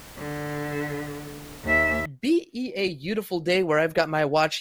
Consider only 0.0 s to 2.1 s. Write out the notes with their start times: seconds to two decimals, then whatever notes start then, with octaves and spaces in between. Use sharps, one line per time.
0.17 D3
1.64 D#2 E5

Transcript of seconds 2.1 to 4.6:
BEA beautiful day where I've got my watch